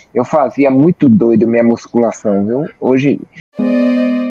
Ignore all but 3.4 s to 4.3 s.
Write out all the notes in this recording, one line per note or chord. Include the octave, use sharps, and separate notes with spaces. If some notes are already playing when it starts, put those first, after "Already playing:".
G#3 B3 C5 D5 D#5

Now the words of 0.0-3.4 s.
Eu fazia muito doido minha musculação, viu? Hoje.